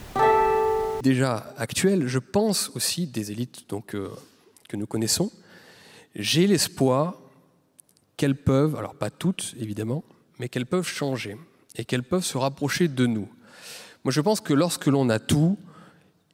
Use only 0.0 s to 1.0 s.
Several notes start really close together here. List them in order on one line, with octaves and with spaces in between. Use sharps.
G4 A4 E5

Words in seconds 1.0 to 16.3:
déjà actuelles, je pense aussi des élites donc, euh, que nous connaissons, j'ai l'espoir qu'elles peuvent, alors pas toutes évidemment, mais qu'elles peuvent changer et qu'elles peuvent se rapprocher de nous. Moi je pense que lorsque l'on a tout,